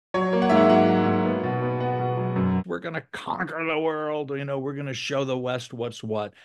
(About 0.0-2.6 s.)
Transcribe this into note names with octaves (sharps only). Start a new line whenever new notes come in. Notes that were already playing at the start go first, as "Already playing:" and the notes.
F#3 C#5
A#3
F#5
G#2 E5
F#5
F#3 F#5
F#3
G#2
B3
B2
B3
B3 F#5
B2
F#3
F#2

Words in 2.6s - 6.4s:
We're going to conquer the world. You know, we're going to show the West what's what.